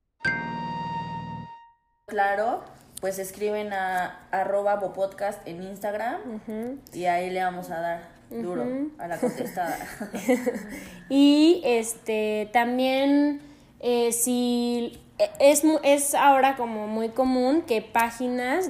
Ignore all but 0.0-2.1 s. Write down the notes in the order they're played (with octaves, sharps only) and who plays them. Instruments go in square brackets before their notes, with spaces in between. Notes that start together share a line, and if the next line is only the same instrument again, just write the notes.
[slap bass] D#1 A#1 B2 [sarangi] A#5 [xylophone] G6 C7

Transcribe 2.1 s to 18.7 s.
claro, pues escriben a arroba bopodcast en Instagram y ahí le vamos a dar duro a la contestada. Y este también eh, si e- es, es ahora como muy común que páginas